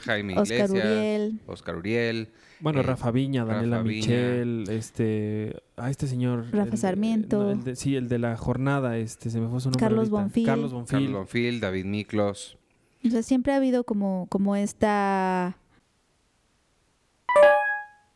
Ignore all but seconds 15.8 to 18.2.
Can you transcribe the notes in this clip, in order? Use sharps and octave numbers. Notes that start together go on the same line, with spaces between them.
B5
D5
G#5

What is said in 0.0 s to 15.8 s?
Jaime Oscar Iglesias, Uriel. Oscar Uriel. Bueno, Eh, Rafa Viña, Daniela Rafa Viña. Michel, este, ah, este señor. Rafa el- Sarmiento. no, el de- sí, el de la jornada, este, se me fue su nombre. Carlos ahorita. Bonfil. Carlos Bonfil. Carlos Bonfil, David Miklos. O sea, siempre ha habido como, como esta